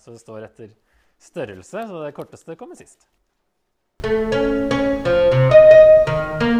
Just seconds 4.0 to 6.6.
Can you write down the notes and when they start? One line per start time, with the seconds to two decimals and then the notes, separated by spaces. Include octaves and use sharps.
4.04 A3
4.32 C#4
4.71 C#4
5.05 F3
5.32 C3
5.51 D#5
5.71 D#5
6.07 D#3
6.40 A#3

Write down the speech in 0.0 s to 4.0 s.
Så det står etter størrelse, så det korteste kommer sist.